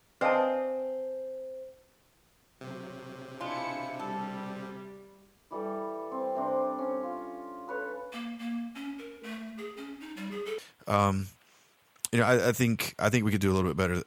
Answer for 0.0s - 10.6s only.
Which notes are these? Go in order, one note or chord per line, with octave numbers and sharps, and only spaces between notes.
C4 B4 D5 D#5 F5 G#5 A5
C3 F#3
G#3 D4 E4 F4 C#7
G3 A4
E3 G3 A4
C4
C3 C4 D4
C#4
F4
A4 B4 C#5
A#3
A#3
C#4
A#4
A3
G#4
C#4
D#4
G3
G#4
A4